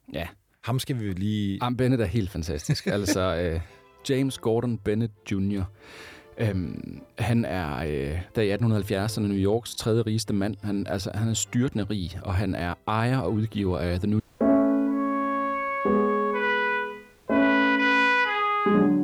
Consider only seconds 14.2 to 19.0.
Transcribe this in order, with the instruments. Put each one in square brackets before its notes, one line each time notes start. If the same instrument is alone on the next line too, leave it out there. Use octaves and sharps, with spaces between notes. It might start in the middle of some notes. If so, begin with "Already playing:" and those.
[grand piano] A3 C#4 [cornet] B4
[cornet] C#5
[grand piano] G#3 B3
[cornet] B4
[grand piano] A3 C#4 [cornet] B4
[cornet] B4
G#4
[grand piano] G#3
D3 F#3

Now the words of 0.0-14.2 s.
Ja. Ham skal vi lige... Jamen, Bennett er helt fantastisk. altså, øh, James Gordon Bennett Jr., Øhm, han er øh, der i 1870'erne New Yorks tredje rigeste mand. Han, altså, han er styrtende rig, og han er ejer og udgiver af The New